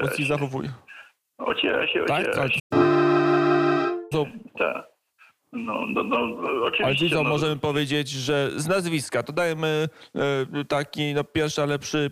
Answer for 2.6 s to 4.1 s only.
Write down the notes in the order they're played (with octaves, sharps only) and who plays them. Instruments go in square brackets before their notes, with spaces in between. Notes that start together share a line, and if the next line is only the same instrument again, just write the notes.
[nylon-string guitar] D3 [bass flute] F4 [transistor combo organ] G4 D#5 E5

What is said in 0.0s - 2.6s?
opozycji zachowuje. Ociera się, ociera tak? się.